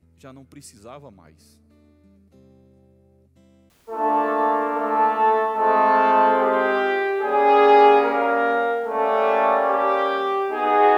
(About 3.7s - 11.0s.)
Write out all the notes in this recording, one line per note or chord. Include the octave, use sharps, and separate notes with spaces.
A3 A#3 D4 F4 A4
A3 A4
G#3 A3 C4 F4 A4
G4
G3 A#3 C#4 G#4
A#3 A#4
G3 A3 A#3 C#4 A4
G4
B3 D#4 F#4 G#4